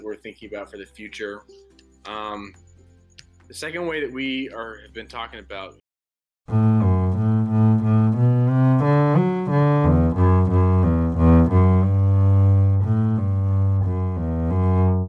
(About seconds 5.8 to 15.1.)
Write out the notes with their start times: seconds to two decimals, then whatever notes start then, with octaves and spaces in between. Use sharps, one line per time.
6.49 A2
6.83 F#2
7.17 A2
7.50 A2
7.84 A2
8.17 B2
8.50 C3
8.84 D3
9.16 F#3
9.51 D3
9.84 E2
10.16 F#2
10.51 F#2
10.83 E2
11.17 E2
11.51 F#2
11.84 G2
12.84 A2
13.17 G2
13.85 F#2
14.17 E2
14.50 F#2